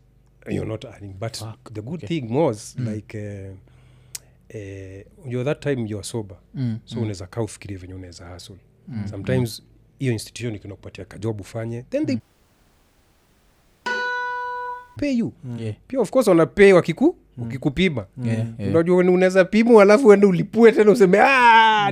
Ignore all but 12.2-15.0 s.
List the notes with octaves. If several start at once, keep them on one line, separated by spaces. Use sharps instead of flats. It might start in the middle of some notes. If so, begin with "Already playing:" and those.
B4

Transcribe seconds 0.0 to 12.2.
you're not earning but Fuck. the good Okay. thing was Mm. like uh, uh, you're that time you're sober mm. so mm. unaweza kaa ufikirie venye unaweza hasl mm. sometimes hiyo institution ikina kupatia kajob ufanye then they Mm.